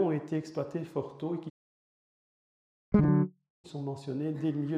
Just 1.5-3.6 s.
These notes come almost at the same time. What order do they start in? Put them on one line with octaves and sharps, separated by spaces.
G#3 D3 E3 F#3